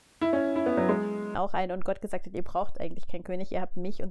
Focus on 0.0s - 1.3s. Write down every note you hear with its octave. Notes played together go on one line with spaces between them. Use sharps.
E4
C#4
E4
B3
F#3
G#3